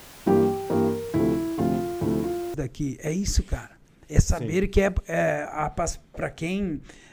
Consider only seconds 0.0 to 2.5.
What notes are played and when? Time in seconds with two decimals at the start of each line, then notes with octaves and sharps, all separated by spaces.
0.26 G2 E3 G3 A#3 G4
0.70 G2 E3 G3 A#3 A#4
1.14 D2 C3 F3 A3 E4
1.57 D2 C3 F3 A3 F4
2.01 D2 C3 F3 A3 E4
2.24 F4